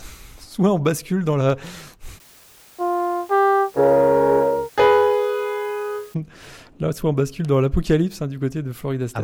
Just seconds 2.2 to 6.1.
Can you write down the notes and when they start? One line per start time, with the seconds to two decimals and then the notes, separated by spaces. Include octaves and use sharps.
2.79 F4
3.30 G4
3.77 C#2 C#3 A#4
4.78 G#4 B4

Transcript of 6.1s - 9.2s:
là soit on bascule dans l'apocalypse hein, du côté de Florida State.